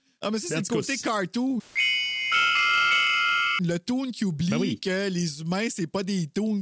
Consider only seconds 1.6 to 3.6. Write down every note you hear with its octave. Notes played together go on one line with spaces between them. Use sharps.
C7 C#7 D#7 F#7
E6 F6 C#7 E7 G7
D6 C7 D#7
C#7 F#7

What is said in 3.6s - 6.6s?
Le toon qui oublie Ben oui. que les humains, c'est pas des toons.